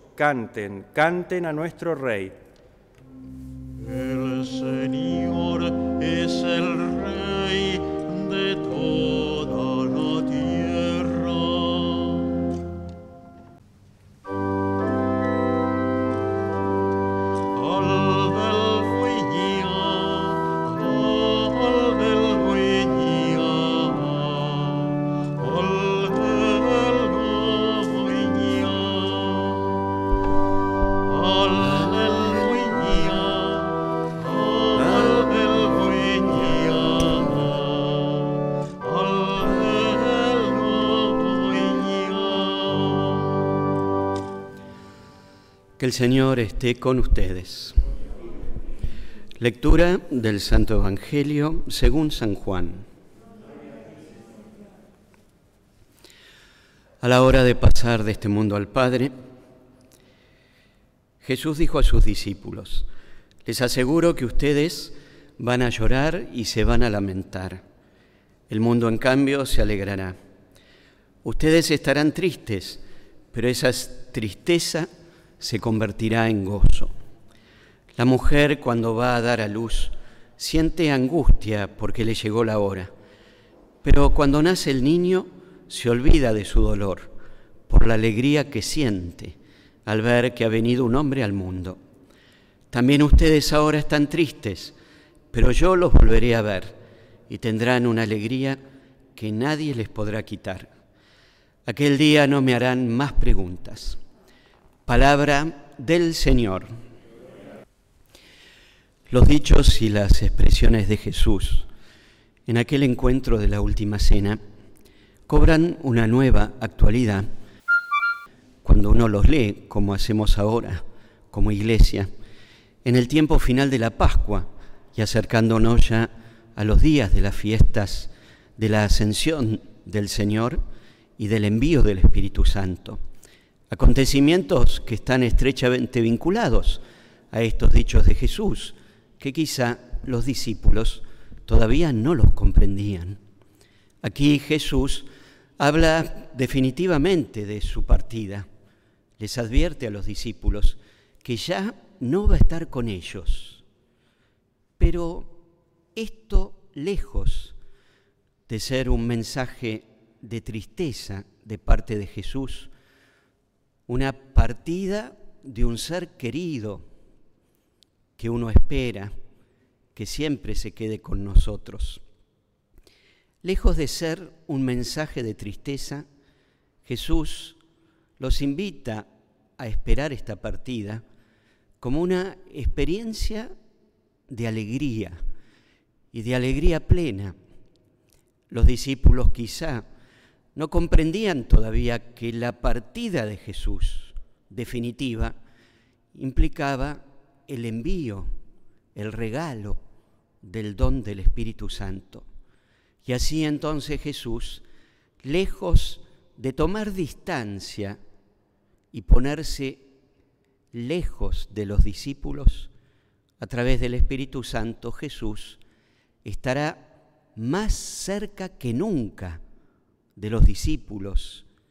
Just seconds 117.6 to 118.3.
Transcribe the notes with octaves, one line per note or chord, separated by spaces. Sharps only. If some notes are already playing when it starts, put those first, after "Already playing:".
F6
D6
F6